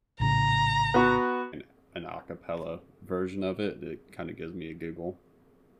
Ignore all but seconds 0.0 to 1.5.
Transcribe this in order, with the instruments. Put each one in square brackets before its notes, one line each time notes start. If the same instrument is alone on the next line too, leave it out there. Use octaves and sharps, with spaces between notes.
[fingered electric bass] A#1 A2 C#3 [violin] A#5
[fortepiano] B3 F#4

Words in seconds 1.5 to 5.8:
an, an a cappella version of it. It kind of gives me a giggle.